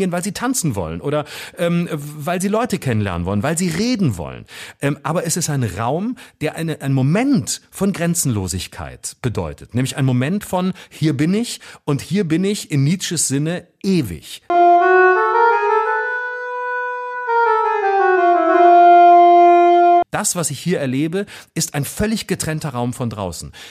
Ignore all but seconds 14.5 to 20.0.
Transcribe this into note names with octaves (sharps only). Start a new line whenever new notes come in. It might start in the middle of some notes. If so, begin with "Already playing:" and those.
Already playing: F4
F#4
A4
A#4
G#4
A4
B4
A#4
A4
G#4
G4
F#4
F4
E4
F#4
F4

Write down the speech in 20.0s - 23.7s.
Das, was ich hier erlebe, ist ein völlig getrennter Raum von draußen.